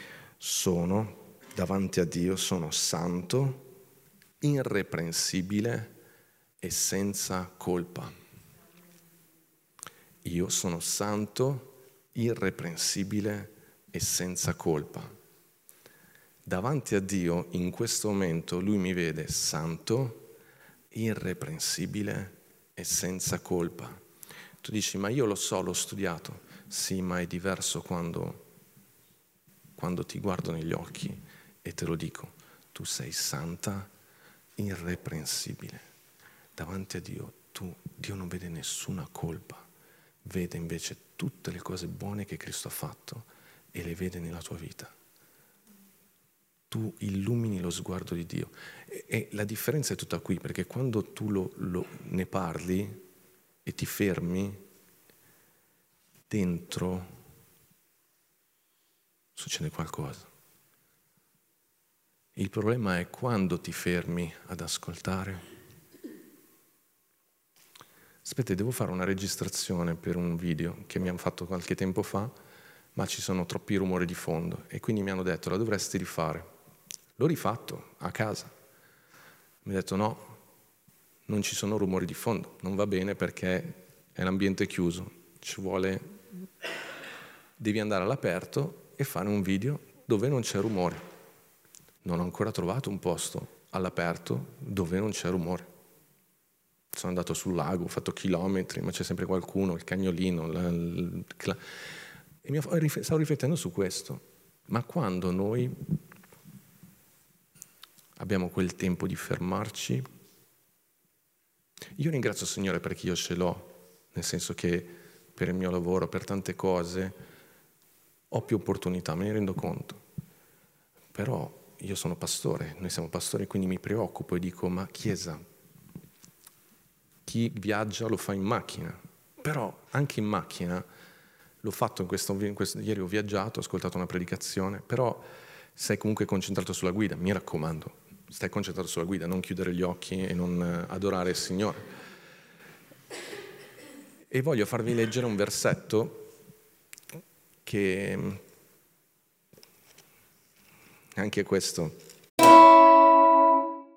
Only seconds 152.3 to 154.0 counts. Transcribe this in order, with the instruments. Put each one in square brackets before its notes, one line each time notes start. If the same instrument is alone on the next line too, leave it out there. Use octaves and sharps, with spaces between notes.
[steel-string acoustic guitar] C#4 E4